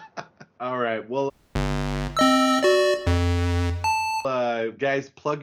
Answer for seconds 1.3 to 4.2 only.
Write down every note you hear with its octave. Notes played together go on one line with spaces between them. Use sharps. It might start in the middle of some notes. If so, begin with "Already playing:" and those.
G1
C4 D#5 E6
F#4 D5
F2
A5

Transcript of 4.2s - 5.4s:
uh, guys, plug